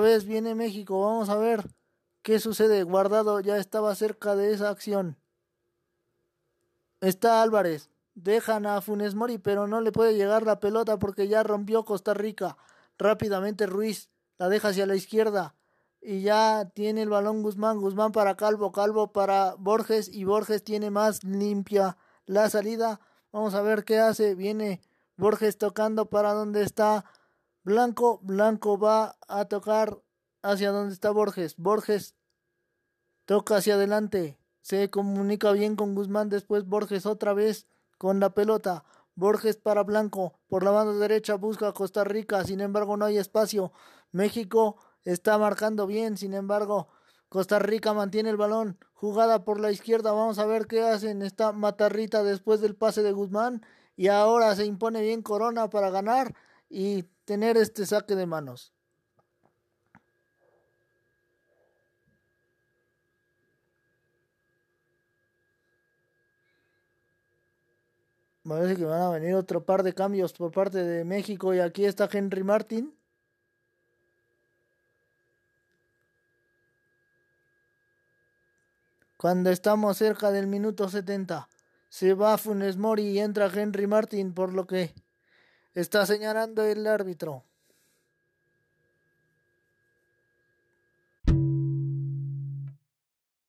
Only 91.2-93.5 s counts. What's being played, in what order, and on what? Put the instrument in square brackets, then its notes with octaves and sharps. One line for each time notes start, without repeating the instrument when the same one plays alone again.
[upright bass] C#3 E4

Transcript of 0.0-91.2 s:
vez viene México. Vamos a ver. ¿Qué sucede? Guardado ya estaba cerca de esa acción. Está Álvarez. Dejan a Funes Mori, pero no le puede llegar la pelota porque ya rompió Costa Rica. Rápidamente Ruiz la deja hacia la izquierda. Y ya tiene el balón Guzmán. Guzmán para Calvo. Calvo para Borges. Y Borges tiene más limpia la salida. Vamos a ver qué hace. Viene Borges tocando para donde está Blanco. Blanco va a tocar hacia donde está Borges. Borges Toca hacia adelante. Se comunica bien con Guzmán. Después Borges otra vez con la pelota. Borges para Blanco. Por la banda derecha busca a Costa Rica. Sin embargo, no hay espacio. México está marcando bien. Sin embargo, Costa Rica mantiene el balón. Jugada por la izquierda. Vamos a ver qué hacen. Está Matarrita después del pase de Guzmán. Y ahora se impone bien Corona para ganar y tener este saque de manos. Parece que van a venir otro par de cambios por parte de México y aquí está Henry Martin. Cuando estamos cerca del minuto 70, se va Funes Mori y entra Henry Martin por lo que está señalando el árbitro.